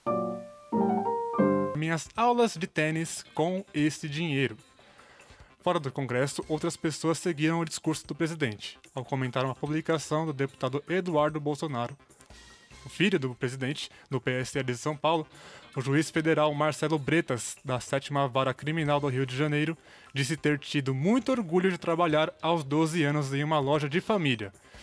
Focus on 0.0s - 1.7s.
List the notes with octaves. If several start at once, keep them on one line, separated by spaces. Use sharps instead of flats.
A#2 F#3 D5 D6
A2 G3 A#4 G5 A#5
F#5
G5
A#4 A#5
D6
G2 D3 G3 C5 C6